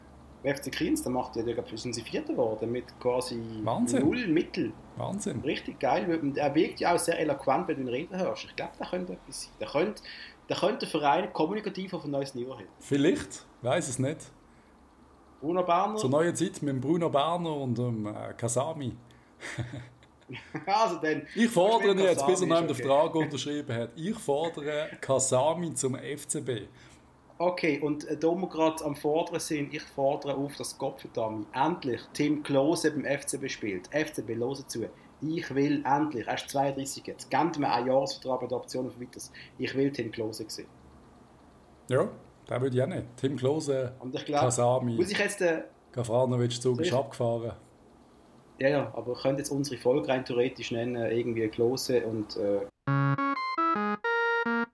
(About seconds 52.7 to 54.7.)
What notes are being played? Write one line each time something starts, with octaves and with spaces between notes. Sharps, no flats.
C#3
C#4
C6
E4
G#3
A#4
A#3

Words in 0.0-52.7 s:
Der FC Kriens, der macht ja, ich glaube, sind sie Vierter geworden, mit quasi Wahnsinn. null Mittel. Wahnsinn. Richtig geil. Und Er wirkt ja auch sehr eloquent, wenn du ihn reden hörst. Ich glaube, der könnte etwas sein. Der könnte, der könnte den Verein kommunikativ auf ein neues Niveau heben. Vielleicht, weiß es nicht. Bruno Berner, Zur neuen Zeit mit dem Bruno Berner und dem äh, Kasami. also dann... Ich fordere jetzt, bis er noch den okay. Vertrag unterschrieben hat. Ich fordere Kasami zum FCB. Okay, und äh, da wir gerade am Fordern sind, ich fordere auf, dass Gottverdammt endlich Tim Klose beim FCB spielt. FCB, hören zu. Ich will endlich, er ist 32 jetzt, gebt mir einen Jahresvertrag bei der Option auf weiteres. Ich will Tim Klose sehen. Ja, den würde ich auch nicht. Tim Klose, Und ich glaube, Kasami, muss ich jetzt, äh, Gafranovic-Zug ist abgefahren. ja, ja, aber wir können jetzt unsere Folge rein theoretisch nennen, irgendwie Klose und äh,